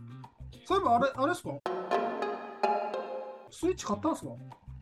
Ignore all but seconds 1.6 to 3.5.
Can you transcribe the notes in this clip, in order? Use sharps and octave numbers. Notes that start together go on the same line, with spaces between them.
F3 F#3
C#3 A#3 F4
G#4
D5 F5 G#5
C5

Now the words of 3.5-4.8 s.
スイッチ買ったんですか？